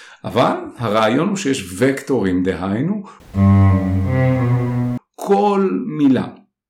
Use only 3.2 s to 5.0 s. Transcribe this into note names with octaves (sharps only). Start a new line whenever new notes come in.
G2
F#2
C3
B2